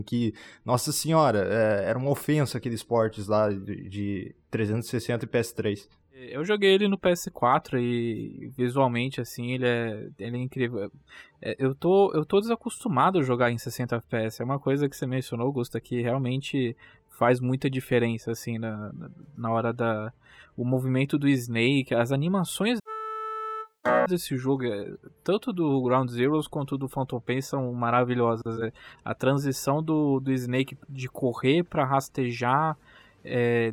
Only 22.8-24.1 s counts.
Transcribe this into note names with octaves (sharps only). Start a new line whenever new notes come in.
A4
B2 F#3 D#4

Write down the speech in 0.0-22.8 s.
que, nossa senhora, é, era uma ofensa aqueles portes lá de, de 360 e PS3. Eu joguei ele no PS4 e visualmente assim ele é, ele é incrível. É, eu tô, eu tô desacostumado a jogar em 60 FPS. É uma coisa que você mencionou, Gusta, que realmente faz muita diferença assim na, na hora da o movimento do Snake, as animações